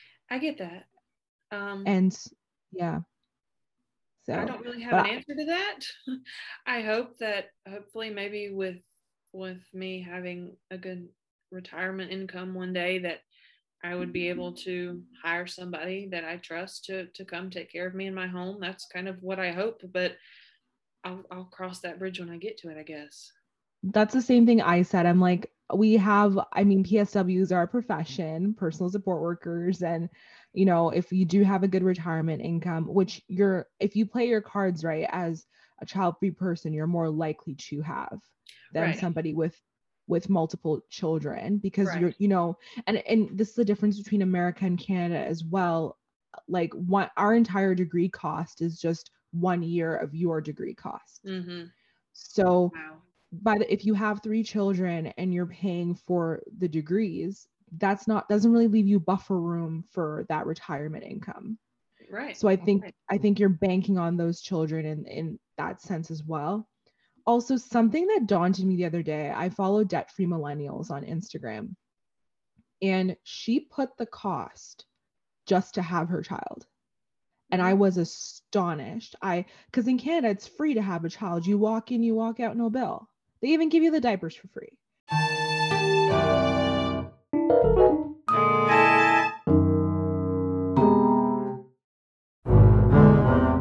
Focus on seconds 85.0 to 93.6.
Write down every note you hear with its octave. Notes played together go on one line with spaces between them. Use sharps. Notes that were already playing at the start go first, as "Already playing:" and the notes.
D#3 A5
G4
C2 F#2 C3 D5
D4 E4
A#4 B4 D5 E5 F5
G1 F#3 A4 A#4
F#4 G4 A4 B4 D#5 G#5
D4 D#4
A#2 D3 G#3 D#6
E4 D#5 G#5 A5
F#2 D#3
C3 G#3 B3 A#5
G#1 B2
E2 D3 G#3
E2 C3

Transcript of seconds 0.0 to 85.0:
I get that. Um, and yeah. So I don't really have an answer to that. I hope that hopefully maybe with with me having a good retirement income one day that I would be able to hire somebody that I trust to to come take care of me in my home. That's kind of what I hope, but I'll, I'll cross that bridge when I get to it, I guess. That's the same thing I said. I'm like, we have, I mean, PSWs are a profession, personal support workers. And, you know, if you do have a good retirement income, which you're, if you play your cards right as a child free person, you're more likely to have than right. somebody with with multiple children because right. you're you know and and this is the difference between america and canada as well like what our entire degree cost is just one year of your degree cost. Mm-hmm. So, wow. by the, if you have three children and you're paying for the degrees, that's not doesn't really leave you buffer room for that retirement income. Right. So I think right. I think you're banking on those children in in that sense as well. Also, something that daunted me the other day, I follow debt free millennials on Instagram. and she put the cost just to have her child. And I mm-hmm. was astonished. I because in Canada it's free to have a child. You walk in, you walk out, no bill. They even give you the diapers for free.